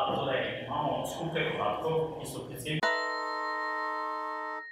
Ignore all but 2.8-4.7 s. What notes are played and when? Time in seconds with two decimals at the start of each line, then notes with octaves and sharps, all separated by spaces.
2.83 D#4 A4 B4 E5 A#5 C6 A#6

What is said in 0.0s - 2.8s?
torej, imamo skupaj podatkov, ki so predvsem